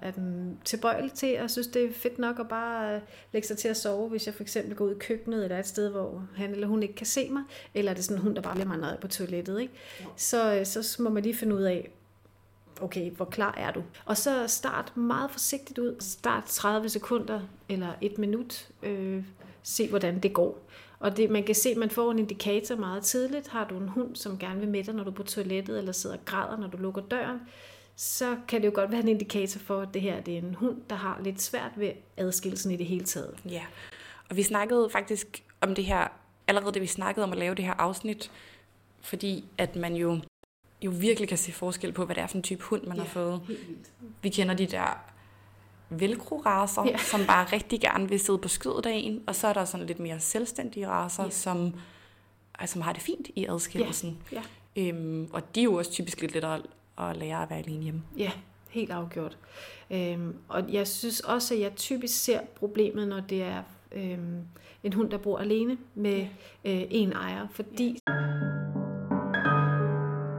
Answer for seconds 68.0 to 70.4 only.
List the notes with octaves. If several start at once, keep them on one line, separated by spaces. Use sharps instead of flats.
D3 F6 G#6
G2
G2
G2
G#6
D3 D#6 G6
G#3